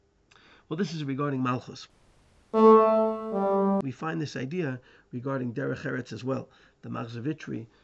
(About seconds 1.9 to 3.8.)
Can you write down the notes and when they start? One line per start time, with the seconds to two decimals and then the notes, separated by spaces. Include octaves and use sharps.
2.54 A3
3.33 G3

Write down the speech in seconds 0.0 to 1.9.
Well, this is regarding Malchus.